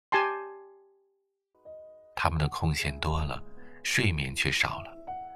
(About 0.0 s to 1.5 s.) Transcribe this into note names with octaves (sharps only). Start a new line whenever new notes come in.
G4 G#5 A5 C6